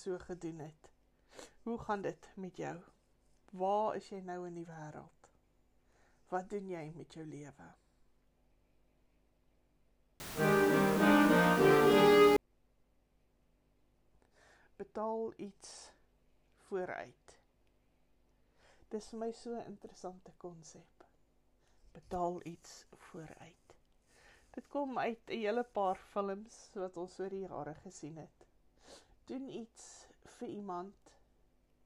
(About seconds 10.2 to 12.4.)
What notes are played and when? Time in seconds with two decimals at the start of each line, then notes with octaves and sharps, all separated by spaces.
10.37 D#3 G#3 D4 G4
10.67 D#3 G3 C4
10.98 F3 G#3 D4 D#4
11.28 F3 A#3 D4 D#4
11.58 D3 F3 A#3 D4 G4
11.88 D#3 G3 D4 G#4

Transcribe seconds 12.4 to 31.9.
Betaal iets vooruit. Dis vir my so 'n interessante konsep. Betaal iets vooruit. Dit kom uit 'n hele paar films wat ons oor die jare gesien het. Doen iets vir iemand